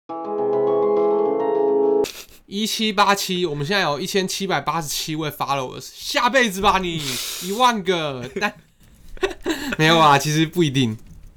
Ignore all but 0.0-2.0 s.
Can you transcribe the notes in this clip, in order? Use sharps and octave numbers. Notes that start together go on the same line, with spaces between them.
E3
G#3
C3
C3 B5
E3 C#6
G#3 C6
E3 C6
A3
C6
C#3
C#3 A#5
E3
A3
E3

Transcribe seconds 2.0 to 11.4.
一七八七，我们现在有一千七百八十七位 followers，下辈子吧你 一万个，但没有啊，其实不一定，